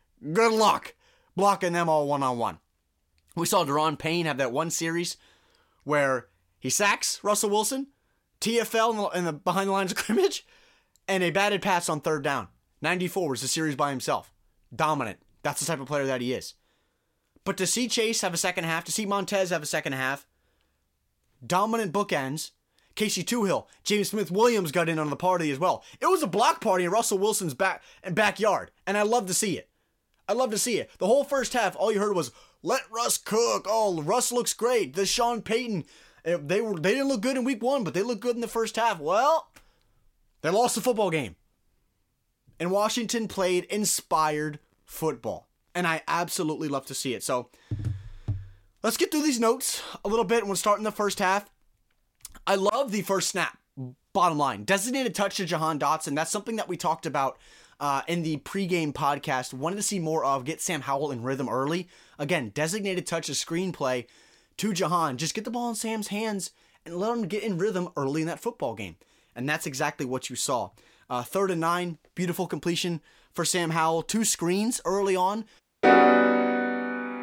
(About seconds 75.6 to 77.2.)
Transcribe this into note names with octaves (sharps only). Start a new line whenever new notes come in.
G3 B3 C#4 D#4 F#4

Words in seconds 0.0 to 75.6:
good luck blocking them all one on one. We saw Daron Payne have that one series where he sacks Russell Wilson, TFL in the, in the behind the lines of scrimmage, and a batted pass on third down. 94 was the series by himself. Dominant. That's the type of player that he is. But to see Chase have a second half, to see Montez have a second half, dominant bookends. Casey Toohill, James Smith Williams got in on the party as well. It was a block party in Russell Wilson's back backyard, and I love to see it. I love to see it. The whole first half, all you heard was "Let Russ cook." Oh, Russ looks great. The Sean Payton, eh, they were they didn't look good in week one, but they looked good in the first half. Well, they lost the football game, and Washington played inspired football, and I absolutely love to see it. So let's get through these notes a little bit, and we'll start in the first half. I love the first snap. Bottom line, designated touch to Jahan Dotson. That's something that we talked about uh, in the pregame podcast. Wanted to see more of. Get Sam Howell in rhythm early. Again, designated touch of screenplay to Jahan. Just get the ball in Sam's hands and let him get in rhythm early in that football game. And that's exactly what you saw. Uh, third and nine, beautiful completion for Sam Howell. Two screens early on.